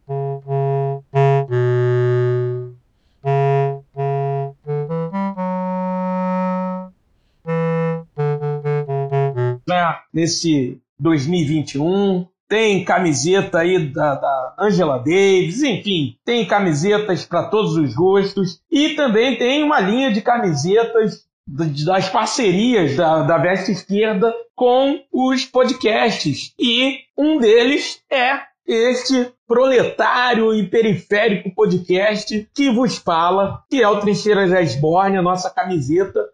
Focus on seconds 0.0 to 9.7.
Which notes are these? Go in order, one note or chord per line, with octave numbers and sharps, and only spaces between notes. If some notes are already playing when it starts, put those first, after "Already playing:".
C#3
C#3
C#3
B2
C#3
C#3
D3
E3
G3
F#3
E3
D3
D3
D3
C#3
C#3
B2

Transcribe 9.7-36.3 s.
né? Nesse 2021. Tem camiseta aí da, da Angela Davis, enfim, tem camisetas para todos os gostos. E também tem uma linha de camisetas das parcerias da, da Veste Esquerda com os podcasts. E um deles é este proletário e periférico podcast que vos fala, que é o Trincheiras da Esbórnia, nossa camiseta